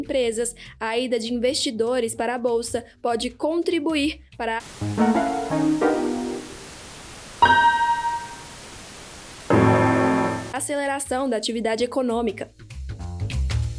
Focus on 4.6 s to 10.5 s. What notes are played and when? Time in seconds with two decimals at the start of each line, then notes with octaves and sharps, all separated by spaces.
4.81 G#2
4.98 A3 A#3 D#4 A4 A#4 F#5
5.14 C#4 E4 A4 A#4 F5 F#5
5.50 D#3 C#4 D#4
5.81 B3 D4 D#4 F4 G4 A#4
7.42 A#5 G6
9.50 G#1 F2 A2 F#3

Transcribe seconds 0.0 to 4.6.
empresas, a ida de investidores para a bolsa pode contribuir para